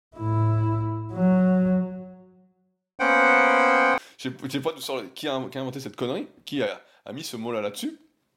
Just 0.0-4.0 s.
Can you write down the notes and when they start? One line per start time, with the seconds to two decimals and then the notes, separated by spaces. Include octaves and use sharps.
0.17 A2 E4
1.13 F#3
2.99 A#3 B3 C#4 C5 F#5 G5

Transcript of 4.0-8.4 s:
Je sais pas qui a, qui a inventé cette connerie, qui a, mis ce mot-là là-dessus.